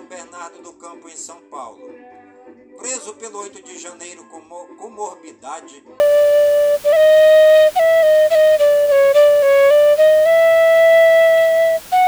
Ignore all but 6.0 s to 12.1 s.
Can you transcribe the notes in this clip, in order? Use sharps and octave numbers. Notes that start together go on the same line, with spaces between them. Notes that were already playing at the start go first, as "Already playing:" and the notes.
Already playing: D5
D5
E5
D#5
F#5
E5
D#5
E5
D#5
D5
D5
C#5
D5
C#5
D5
D#5
E5
F#5